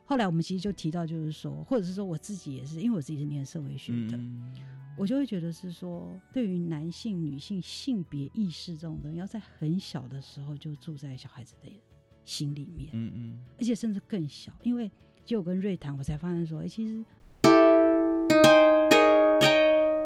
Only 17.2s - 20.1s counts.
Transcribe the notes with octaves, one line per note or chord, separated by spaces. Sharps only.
E4 G4 A4
D#4
C5 G5 G#5
D#4 G#4 A#4 C#5
C#5 D#5 G5 A#5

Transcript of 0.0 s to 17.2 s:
后来我们其实就提到，就是说，或者是说我自己也是，因为我自己是念社会学的，嗯。我就会觉得是说，对于男性、女性性别意识这种东西，要在很小的时候就住在小孩子的心里面，嗯嗯而且甚至更小。因为就我跟瑞谈，我才发现说，哎，其实